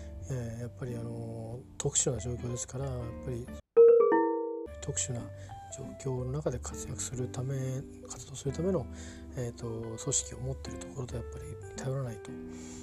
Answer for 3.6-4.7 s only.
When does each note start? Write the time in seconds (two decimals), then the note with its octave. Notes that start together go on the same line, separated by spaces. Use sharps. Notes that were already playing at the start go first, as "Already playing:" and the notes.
3.77 A#4
3.88 B4
4.00 G#4
4.12 E4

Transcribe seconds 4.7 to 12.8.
特殊な状況の中で活躍するため活動するための、えーと、組織を持ってるところとやっぱり頼らないと